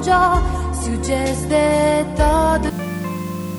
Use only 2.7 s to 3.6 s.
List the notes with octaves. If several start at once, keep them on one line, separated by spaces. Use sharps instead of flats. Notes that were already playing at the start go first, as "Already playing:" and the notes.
Already playing: G2 F3 A3
D5
C5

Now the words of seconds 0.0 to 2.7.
yo, si huyes de todo